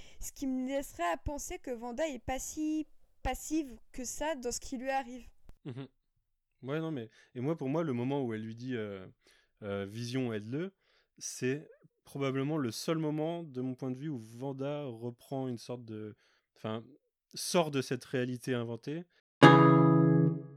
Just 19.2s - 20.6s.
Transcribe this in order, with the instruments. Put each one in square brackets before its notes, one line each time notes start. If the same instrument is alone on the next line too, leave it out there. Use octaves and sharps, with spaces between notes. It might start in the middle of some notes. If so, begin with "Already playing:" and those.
[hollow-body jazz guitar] C#3 E3 G#4